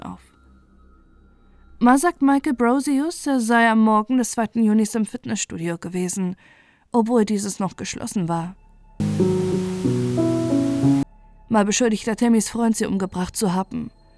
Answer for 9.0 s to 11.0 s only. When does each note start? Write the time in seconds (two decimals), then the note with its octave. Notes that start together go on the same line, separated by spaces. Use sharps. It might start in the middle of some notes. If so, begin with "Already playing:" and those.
Already playing: G#2 D#3
9.20 F#3
9.52 F#3
9.84 B2
10.17 E4
10.50 C#4
10.83 C#3